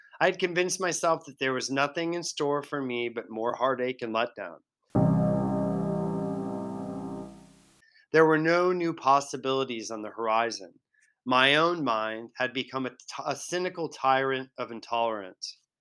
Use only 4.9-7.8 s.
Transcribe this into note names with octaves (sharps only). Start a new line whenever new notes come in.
A1 C3 G3